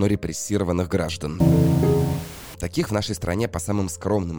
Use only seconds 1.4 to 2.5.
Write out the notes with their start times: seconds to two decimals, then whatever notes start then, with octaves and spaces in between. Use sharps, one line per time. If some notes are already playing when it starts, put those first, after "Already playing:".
Already playing: F#1 E2 C3 E3
1.52 A4
1.83 G#4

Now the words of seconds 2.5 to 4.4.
Таких в нашей стране, по самым скромным